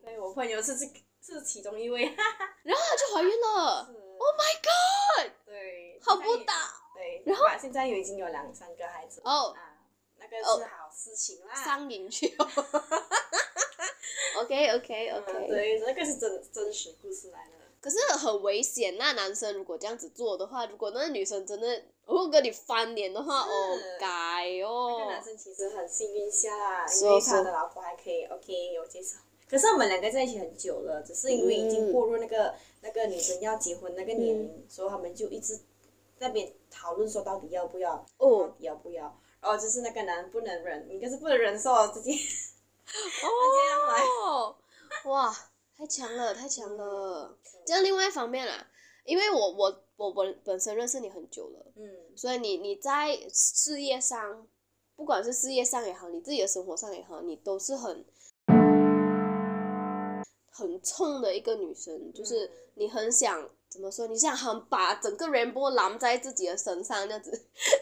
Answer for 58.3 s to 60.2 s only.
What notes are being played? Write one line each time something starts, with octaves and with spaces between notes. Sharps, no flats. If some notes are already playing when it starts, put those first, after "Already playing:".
G2 D3 A3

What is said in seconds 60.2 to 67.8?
很冲的一个女生，就是你很想怎么说？你想很把整个 rainbow 揽在自己的身上，这样子。